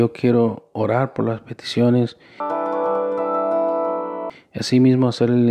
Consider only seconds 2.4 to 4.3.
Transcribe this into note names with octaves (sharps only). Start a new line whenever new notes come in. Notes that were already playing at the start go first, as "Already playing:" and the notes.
Already playing: G3 D4 G4 A4 D5
E3 B4
D5
C#5
G3 D4
D5
D5
E3 E5
E5
B3 E4 F#5
E5
F#3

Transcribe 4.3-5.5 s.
asimismo hacerle la